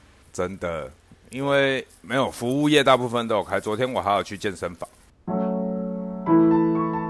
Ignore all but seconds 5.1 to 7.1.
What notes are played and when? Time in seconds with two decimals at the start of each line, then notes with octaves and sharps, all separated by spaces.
5.27 F#3 A3 C#4
6.26 E3 A3 E4 B5
6.51 A5
6.75 C#6
6.93 A5